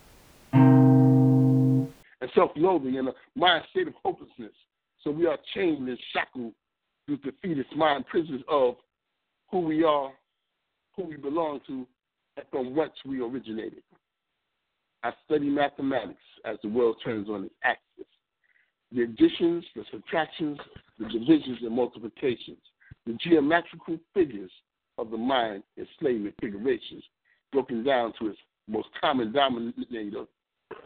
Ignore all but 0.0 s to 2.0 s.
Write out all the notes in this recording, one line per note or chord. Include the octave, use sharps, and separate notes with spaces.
C3 D#3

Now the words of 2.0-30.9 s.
and self-loathing and a mind state of hopelessness. So we are chained and shackled through defeatist mind prisons of who we are, who we belong to, and from whence we originated. I study mathematics as the world turns on its axis. The additions, the subtractions, the divisions and multiplications, the geometrical figures of the mind in slave configurations, broken down to its most common denominator,